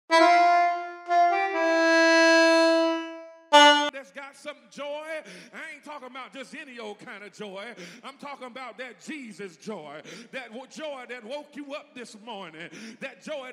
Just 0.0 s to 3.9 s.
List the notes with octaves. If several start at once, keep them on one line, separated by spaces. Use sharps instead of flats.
E4
F4
F4
G4
E4
D4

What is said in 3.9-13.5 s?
that's got some joy? I ain't talking about just any old kind of joy. I'm talking about that Jesus joy, that joy that woke you up this morning, that joy